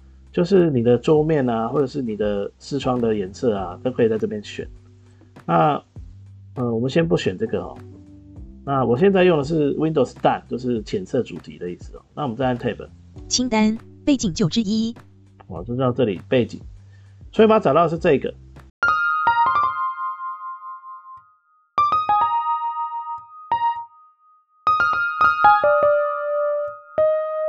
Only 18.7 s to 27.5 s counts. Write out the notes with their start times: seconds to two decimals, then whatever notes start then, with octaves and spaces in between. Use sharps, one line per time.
18.83 F6
18.88 D#6
19.27 A#5
19.46 C6
19.55 D6
19.63 C6
21.78 D6
21.92 D#6
22.09 G#5
22.21 A#5
23.52 A#5
24.67 D#6
24.80 F6
24.93 D#6
25.21 D#6
25.24 F6
25.44 G#5
25.64 D5
25.83 D5
26.98 D#5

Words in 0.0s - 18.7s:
就是你的桌面啊，或者是你的视窗的颜色啊，都可以在这边选。那呃，我们先不选这个哦。那我现在用的是 Windows Dan，就是浅色主题的意思哦。那我们再按 Tab，清单背景九之一，我就到这里背景，所以把找到的是这个